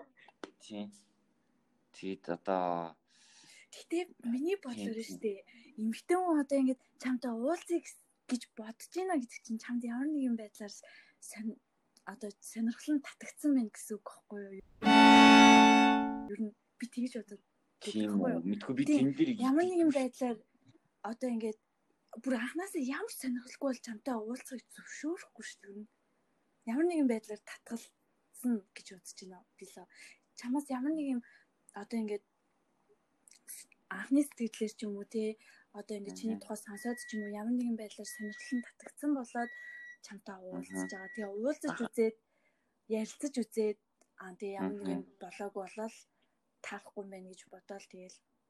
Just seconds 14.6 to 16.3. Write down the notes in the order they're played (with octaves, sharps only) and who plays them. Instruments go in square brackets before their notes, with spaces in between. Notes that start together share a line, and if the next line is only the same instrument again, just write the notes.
[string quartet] A3 C#4 F#5 A5